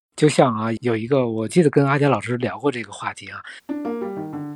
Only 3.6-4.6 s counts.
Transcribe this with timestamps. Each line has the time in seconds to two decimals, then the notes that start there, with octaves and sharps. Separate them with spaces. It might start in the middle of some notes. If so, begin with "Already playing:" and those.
3.69 D4
3.85 A#3
4.01 G3
4.17 D#3
4.33 D3